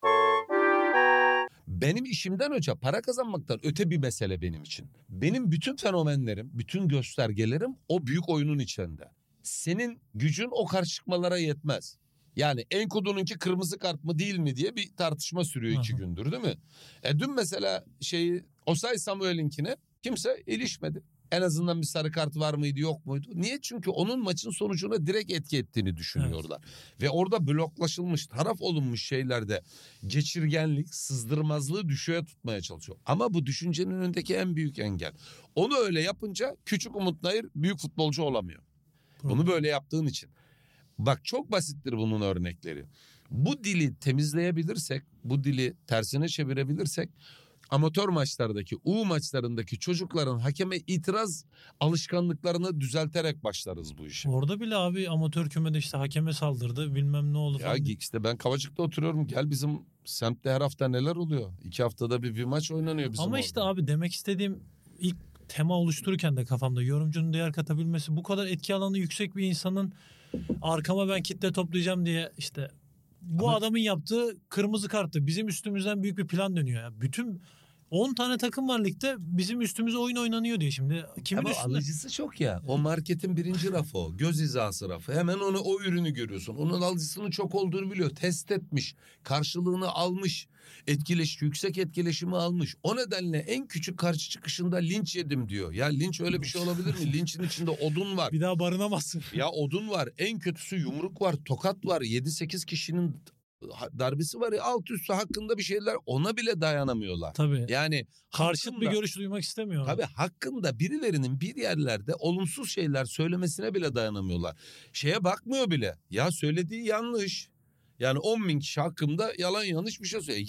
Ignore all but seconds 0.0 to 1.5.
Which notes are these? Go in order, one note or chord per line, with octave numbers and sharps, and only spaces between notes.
F#2 A4 C#5 A5 C6 C#6
D4 D#4 F4 G4
B3 F#4 G5 G#5 A#5